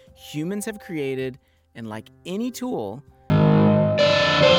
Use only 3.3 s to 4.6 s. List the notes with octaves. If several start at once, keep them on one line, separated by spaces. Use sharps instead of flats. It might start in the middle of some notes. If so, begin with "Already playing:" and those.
Already playing: G#2 D#3 G#3 D#5
F2 D3 F3 D5
C5